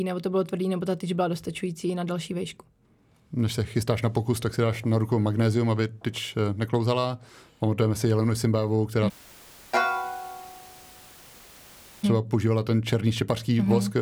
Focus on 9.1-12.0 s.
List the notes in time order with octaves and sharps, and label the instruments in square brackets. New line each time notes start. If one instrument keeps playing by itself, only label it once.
[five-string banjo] F#4 A4 B4 F5 G5